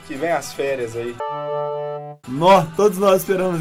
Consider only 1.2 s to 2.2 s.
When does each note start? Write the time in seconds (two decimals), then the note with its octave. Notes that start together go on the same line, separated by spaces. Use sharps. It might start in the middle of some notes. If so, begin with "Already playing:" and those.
Already playing: A4 D5
1.30 D3
1.51 D3
1.71 D3